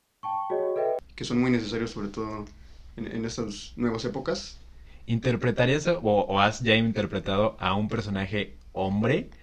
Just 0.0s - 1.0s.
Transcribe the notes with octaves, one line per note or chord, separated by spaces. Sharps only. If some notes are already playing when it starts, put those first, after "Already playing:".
G5 A5 C#6
F#4 G#4 C#5 D#5
A4 B4 D#5 E5 G5